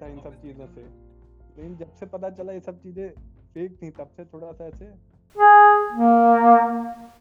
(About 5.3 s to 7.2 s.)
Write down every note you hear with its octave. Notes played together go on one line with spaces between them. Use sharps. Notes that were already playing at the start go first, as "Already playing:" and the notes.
G#4
A#3